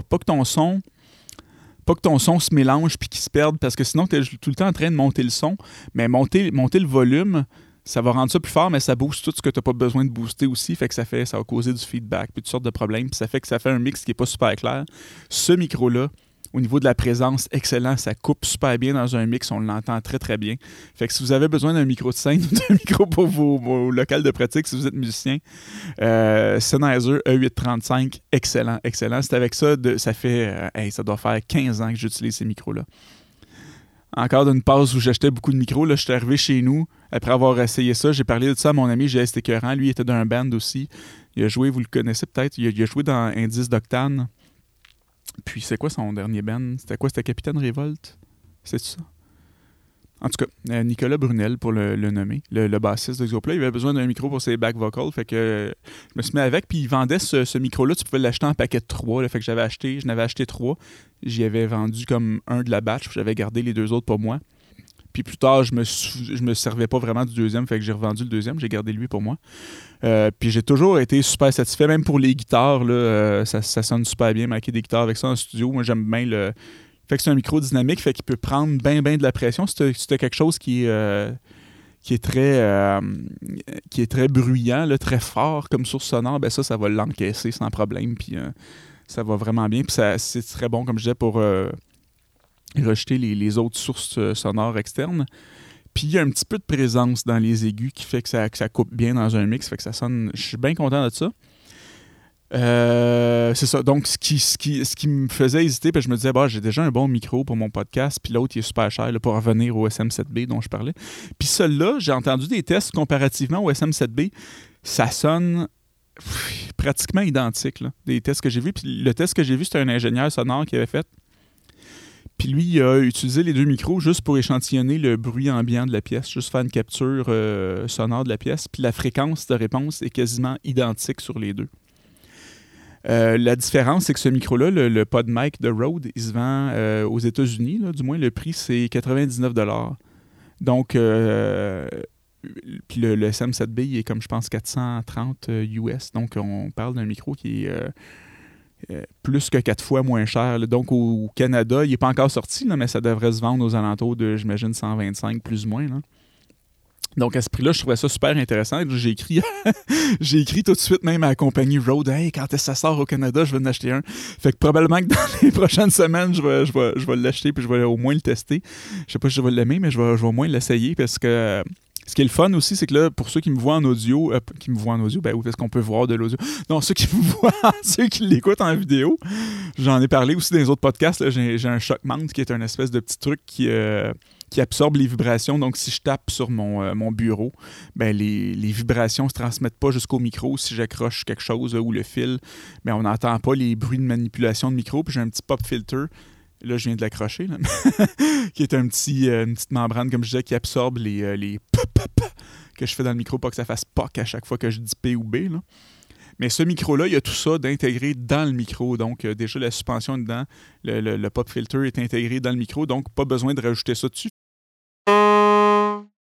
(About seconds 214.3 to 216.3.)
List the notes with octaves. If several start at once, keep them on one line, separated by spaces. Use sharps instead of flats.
G#3